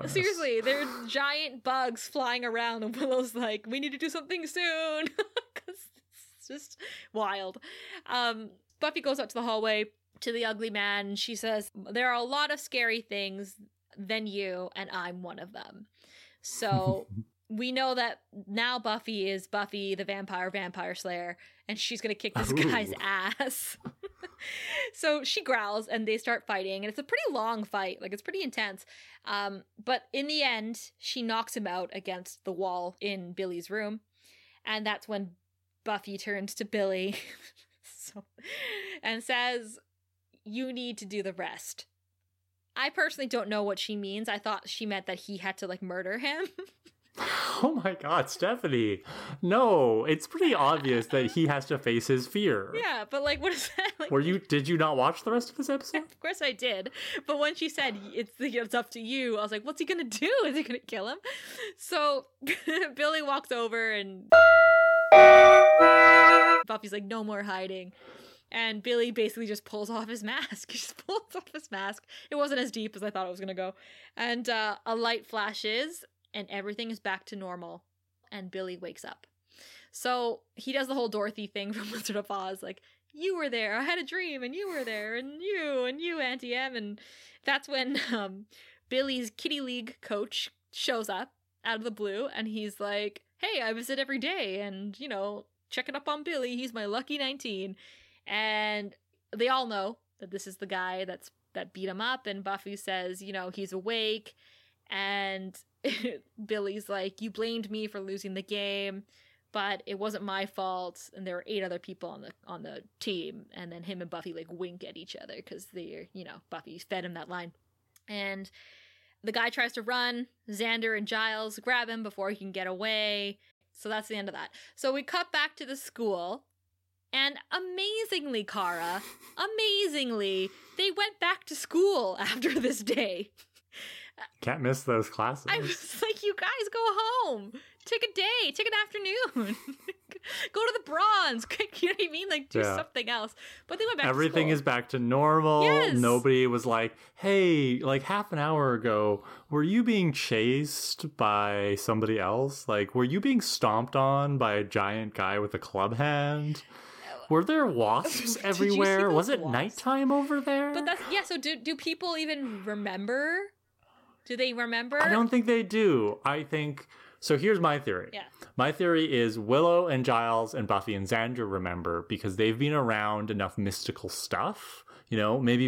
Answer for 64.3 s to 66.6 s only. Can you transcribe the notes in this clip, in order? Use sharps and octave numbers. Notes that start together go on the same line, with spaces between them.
E5 F6
F#4 D#5 E5 G5 D6
E4 B4 E6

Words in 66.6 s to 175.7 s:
Buffy's like, no more hiding. And Billy basically just pulls off his mask. He just pulls off his mask. It wasn't as deep as I thought it was gonna go. And uh, a light flashes and everything is back to normal. And Billy wakes up. So he does the whole Dorothy thing from Wizard of Oz, like, you were there, I had a dream, and you were there, and you, and you, Auntie M. And that's when um, Billy's Little League coach shows up out of the blue, and he's like, hey, I visit every day, and, you know, checking up on Billy, he's my lucky 19. And they all know that this is the guy that's that beat him up, and Buffy says, you know, he's awake, and Billy's like, you blamed me for losing the game but it wasn't my fault and there were eight other people on the on the team and then him and buffy like wink at each other because they're you know buffy fed him that line. And the guy tries to run xander and giles grab him before he can get away. So that's the end of that. So we cut back to the school and amazingly kara amazingly they went back to school after this day Can't miss those classes. I was like, you guys go home. Take a day. Take an afternoon. go to the bronze. You know what I mean? Like, do Yeah. something else. But they went back Everything is back to normal. Yes. Nobody was like, hey, like half an hour ago, were you being chased by somebody else? Like, were you being stomped on by a giant guy with a club hand? Were there wasps Did you see everywhere? Was it wasps? nighttime over there? But that's, yeah, so do, do people even remember? Do they remember? I don't think they do. I think so. Here's my theory. Yeah. My theory is Willow and Giles and Buffy and Xander remember because they've been around enough mystical stuff. You know, maybe